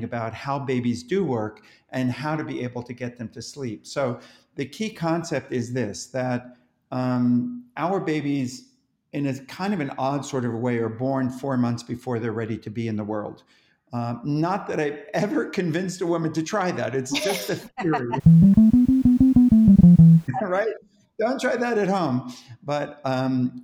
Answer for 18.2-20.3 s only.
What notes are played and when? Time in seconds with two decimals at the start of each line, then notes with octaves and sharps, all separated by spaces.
18.26 E3
18.42 G3
18.57 A3
18.73 B3
18.88 C4
19.05 B3
19.20 C4
19.36 B3
19.52 A3
19.68 G3
19.78 G3
19.83 F3
19.99 E3